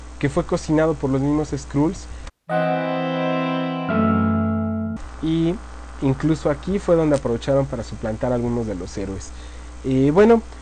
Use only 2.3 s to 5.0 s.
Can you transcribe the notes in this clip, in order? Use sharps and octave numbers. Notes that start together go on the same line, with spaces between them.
E3 C4 E4 D#5 F#5
F#2 A3 E5 F6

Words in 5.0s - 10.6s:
y incluso aquí fue donde aprovecharon para suplantar a algunos de los héroes. Eh, bueno,